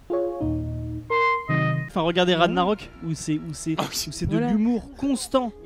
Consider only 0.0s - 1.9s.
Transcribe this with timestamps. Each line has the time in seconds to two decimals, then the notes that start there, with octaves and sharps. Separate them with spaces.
0.10 F4 G#4 C#5
0.41 D#2 A#2 D#4
1.10 A#4 C6
1.49 C3 D#3 F#3 D#5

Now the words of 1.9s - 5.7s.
Enfin, regardez. Ragnarok où c'est où c'est Ah oui. où c'est de Voilà. l'humour constant.